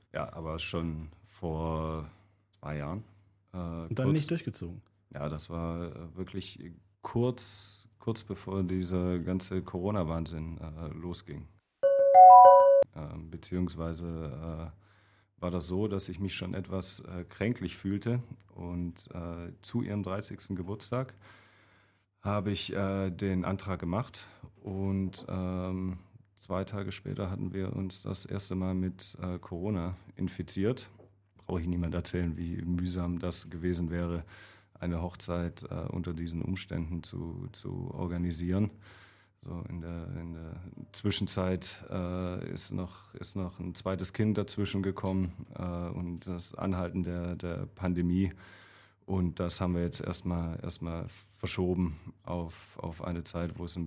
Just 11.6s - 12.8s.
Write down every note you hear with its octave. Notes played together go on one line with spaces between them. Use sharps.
C#5
C#5
F#5
B5
C#5
C#5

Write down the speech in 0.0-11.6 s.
Ja, aber schon vor zwei Jahren. Äh, Und dann kurz, nicht durchgezogen. Ja, das war äh, wirklich kurz, kurz bevor dieser ganze Corona-Wahnsinn äh, losging.